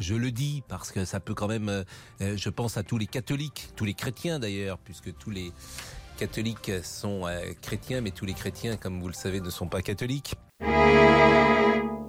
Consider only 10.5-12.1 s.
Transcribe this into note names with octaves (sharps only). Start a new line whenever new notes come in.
D2 A#3 E4 G#4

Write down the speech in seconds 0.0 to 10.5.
je le dis parce que ça peut quand même. je pense à tous les catholiques, tous les chrétiens d'ailleurs, puisque tous les catholiques sont chrétiens, mais tous les chrétiens, comme vous le savez, ne sont pas catholiques.